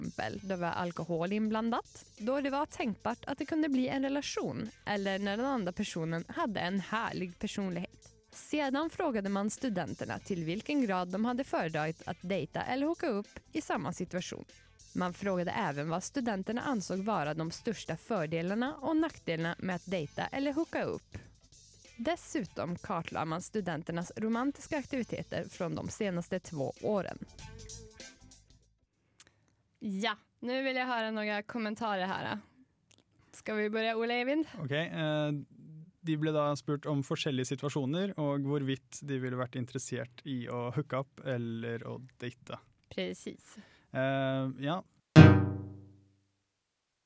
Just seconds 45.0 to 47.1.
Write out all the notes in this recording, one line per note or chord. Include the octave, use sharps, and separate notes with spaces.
G2 B2 D#3